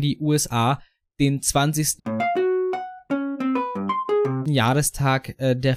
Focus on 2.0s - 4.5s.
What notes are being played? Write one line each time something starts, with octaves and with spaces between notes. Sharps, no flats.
A2
F5
F#4
F#5
C#4
C4
B4
G2
C6
G#4
C3